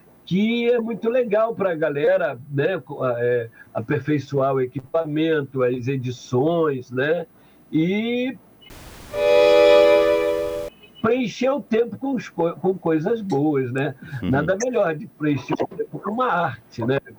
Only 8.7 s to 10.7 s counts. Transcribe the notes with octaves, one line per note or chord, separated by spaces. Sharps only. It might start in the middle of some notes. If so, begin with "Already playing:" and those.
E4 G#4 B4 D5